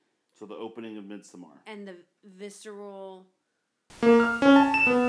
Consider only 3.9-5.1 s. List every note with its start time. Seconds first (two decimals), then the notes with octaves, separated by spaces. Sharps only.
4.03 A#3
4.20 F6
4.42 C#4
4.56 A5
4.74 E7
4.87 B3